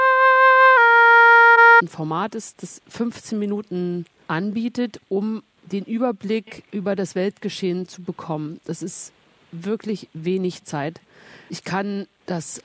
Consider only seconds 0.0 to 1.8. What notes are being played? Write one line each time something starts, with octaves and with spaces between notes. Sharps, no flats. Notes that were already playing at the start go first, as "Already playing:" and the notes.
Already playing: C5
A#4
A#4